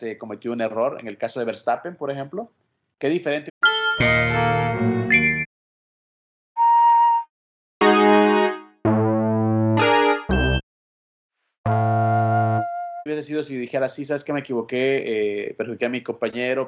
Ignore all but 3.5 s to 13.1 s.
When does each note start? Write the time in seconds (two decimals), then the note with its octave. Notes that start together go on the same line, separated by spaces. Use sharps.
3.63 A4 F6 G7
4.00 D#2 A#2 D#5
4.30 A#3 A4
4.74 A2 F#3 A#3 F#4
5.10 D#2 A6 C7 D7
6.57 A#5
7.81 G#3 D#4 F#4 G#4
8.85 A2
9.77 D4 G#4 A#4
10.29 C2 G6 E7
11.66 A2 F5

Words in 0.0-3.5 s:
eh, cometido un error, en el caso de Verstappen, por ejemplo. Qué diferente